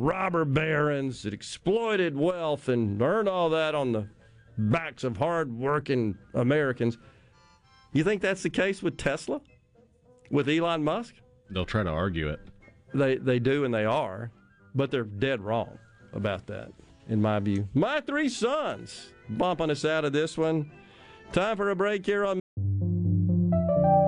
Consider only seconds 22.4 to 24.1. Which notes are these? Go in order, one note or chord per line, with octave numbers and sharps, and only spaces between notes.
G2
F3
G2
F3
F2 E5
D5
D3 F3
G5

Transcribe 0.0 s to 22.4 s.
robber barons that exploited wealth and earned all that on the backs of hard-working Americans. You think that's the case with Tesla, with Elon Musk? They'll try to argue it. They they do and they are, but they're dead wrong about that, in my view. My three sons bumping us out of this one. Time for a break here on